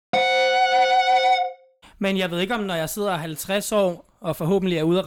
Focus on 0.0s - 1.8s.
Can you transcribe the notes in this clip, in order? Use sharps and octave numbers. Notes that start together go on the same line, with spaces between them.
C5 F#5